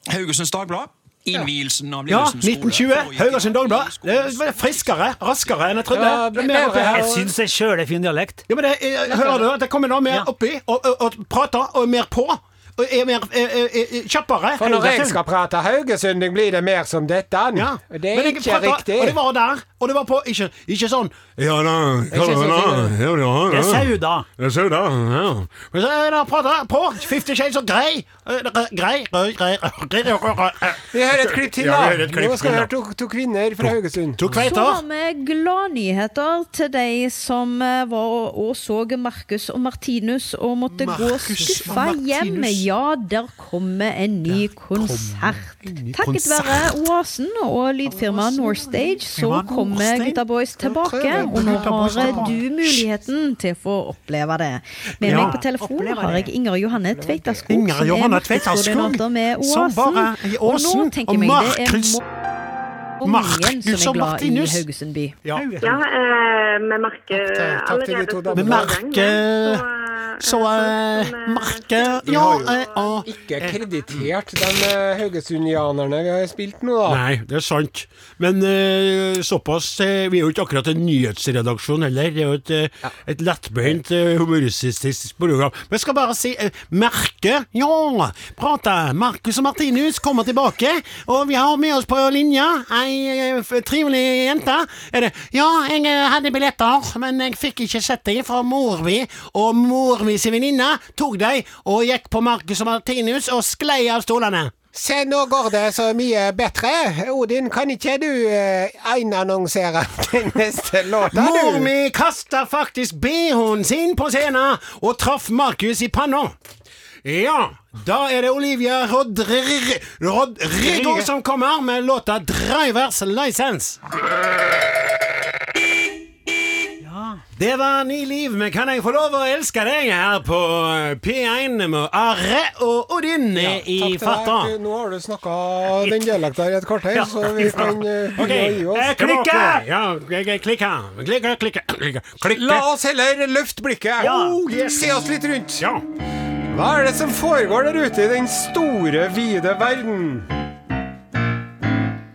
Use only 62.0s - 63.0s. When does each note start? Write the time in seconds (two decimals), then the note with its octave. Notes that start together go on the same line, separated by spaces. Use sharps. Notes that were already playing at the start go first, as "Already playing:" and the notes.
Already playing: E2 C3 F3 A#3 F5
62.24 G5